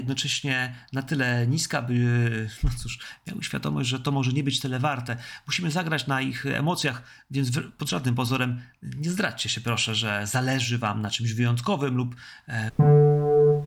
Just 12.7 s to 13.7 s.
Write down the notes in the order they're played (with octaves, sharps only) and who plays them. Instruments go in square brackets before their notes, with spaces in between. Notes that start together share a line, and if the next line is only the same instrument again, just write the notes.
[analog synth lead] D3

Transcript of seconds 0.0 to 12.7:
jednocześnie na tyle niska, by, no cóż, miały świadomość, że to może nie być tyle warte. Musimy zagrać na ich emocjach, więc pod żadnym pozorem nie zdradźcie się, proszę, że zależy wam na czymś wyjątkowym lub e,